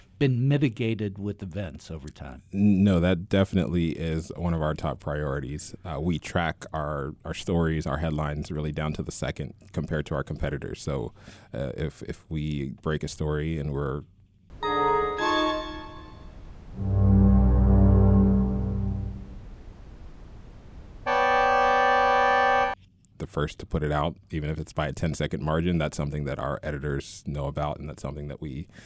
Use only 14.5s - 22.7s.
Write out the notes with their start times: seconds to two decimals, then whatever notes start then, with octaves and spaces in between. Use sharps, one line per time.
14.63 G#2 D3 G#4 A#5
15.18 D#4 F4 A5 C#6 G#6
16.76 B1 G2
21.06 B3 C#5 D5 G5 A5